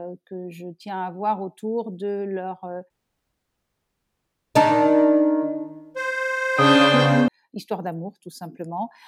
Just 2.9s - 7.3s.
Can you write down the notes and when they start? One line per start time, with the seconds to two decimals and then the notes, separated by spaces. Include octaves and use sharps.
4.55 D#3 D4 D#4
5.96 C5
6.58 C#3 D4 G5 D#6
6.94 B3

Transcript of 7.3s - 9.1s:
histoire d'amour, tout simplement.